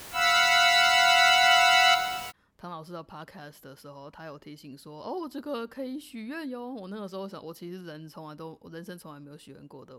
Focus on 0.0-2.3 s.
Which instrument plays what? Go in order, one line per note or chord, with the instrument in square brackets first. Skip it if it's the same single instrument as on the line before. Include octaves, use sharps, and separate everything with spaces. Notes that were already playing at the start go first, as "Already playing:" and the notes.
[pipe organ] F5 F#5 B5 E6